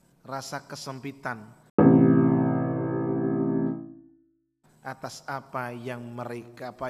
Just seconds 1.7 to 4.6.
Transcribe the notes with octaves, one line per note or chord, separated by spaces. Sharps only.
A1 C3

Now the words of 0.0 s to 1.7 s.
rasa kesempitan